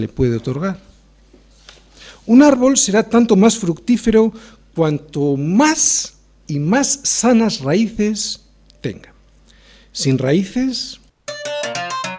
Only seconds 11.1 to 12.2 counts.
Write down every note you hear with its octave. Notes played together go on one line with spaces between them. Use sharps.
D5
D4
A#2
F3
C5
F#3